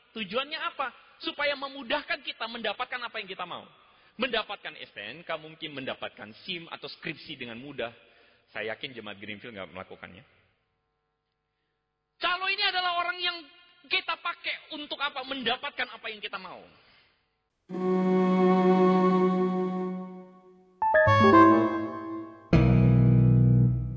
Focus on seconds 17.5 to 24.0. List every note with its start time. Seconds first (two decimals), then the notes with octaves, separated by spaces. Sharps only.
17.74 F#3 F#4
20.82 A5
20.94 D#5 G#6 A6
21.07 G#2 C#5
21.21 A3 G4
21.33 E4 C5
21.49 A#2
22.53 B1 D#3 E3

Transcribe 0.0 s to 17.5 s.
Tujuannya apa? Supaya memudahkan kita mendapatkan apa yang kita mau. Mendapatkan STNK, mungkin mendapatkan SIM atau skripsi dengan mudah. Saya yakin jemaat Greenfield nggak melakukannya. Calo ini adalah orang yang kita pakai untuk apa? Mendapatkan apa yang kita mau.